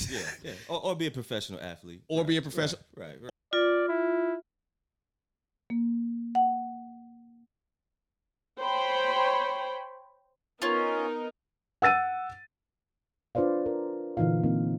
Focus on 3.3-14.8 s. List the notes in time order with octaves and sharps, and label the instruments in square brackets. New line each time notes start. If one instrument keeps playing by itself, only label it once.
[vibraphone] F4 [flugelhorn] D5
[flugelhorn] E4
[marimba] A#3
F#5
[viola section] C5 C#5 G5 B5
[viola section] B3 D#4 A#4 [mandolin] C#4 F4
[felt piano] F#5 E6 A6 D#7
[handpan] D4 F4 B4 C5 D5 F5
A#4
A#2 D3 E3 D#4 F4 F5
A#3 C4 D#4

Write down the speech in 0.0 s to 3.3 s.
Yeah, yeah. Or, or be a professional athlete. or be a professional. Right, right.